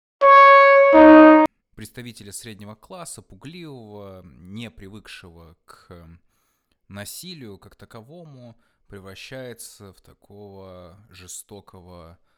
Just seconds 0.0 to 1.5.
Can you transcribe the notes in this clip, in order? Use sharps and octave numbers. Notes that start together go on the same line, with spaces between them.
C#5
D#4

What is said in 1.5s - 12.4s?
представителя среднего класса, пугливого, не привыкшего к насилию как таковому, превращается в такого жестокого,